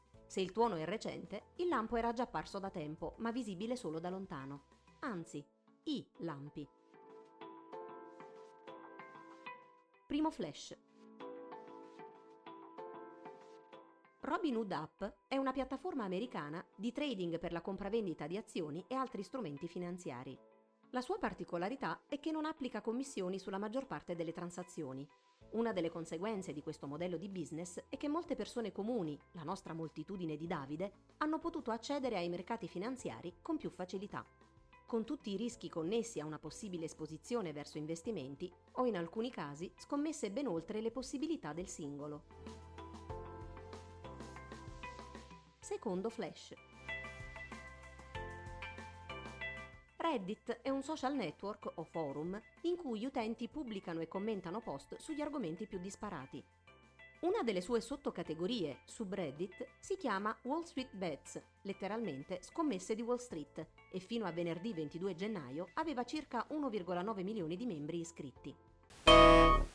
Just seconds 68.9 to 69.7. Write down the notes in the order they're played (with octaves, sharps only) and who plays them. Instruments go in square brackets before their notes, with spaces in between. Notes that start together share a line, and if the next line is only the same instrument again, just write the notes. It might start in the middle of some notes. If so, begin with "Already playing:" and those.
[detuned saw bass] D1 [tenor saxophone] E3 [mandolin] D#5 [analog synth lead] C#6